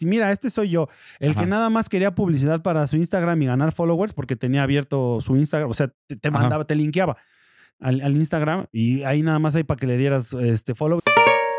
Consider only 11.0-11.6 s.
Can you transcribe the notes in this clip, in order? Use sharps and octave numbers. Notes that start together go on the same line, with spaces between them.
D5
A#4
C#5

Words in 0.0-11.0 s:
Y mira, este soy yo. El Ajá. que nada más quería publicidad para su Instagram y ganar followers porque tenía abierto su Instagram. O sea, te, te Ajá. mandaba, te linkeaba al, al Instagram y ahí nada más hay para que le dieras este follow.